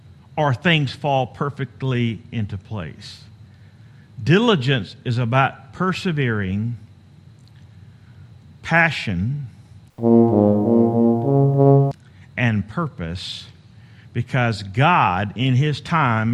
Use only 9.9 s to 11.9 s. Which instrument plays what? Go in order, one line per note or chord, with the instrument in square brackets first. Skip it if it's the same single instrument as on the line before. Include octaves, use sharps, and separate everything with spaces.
[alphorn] A#2
G#2
A#2
A#2
C#3
C#3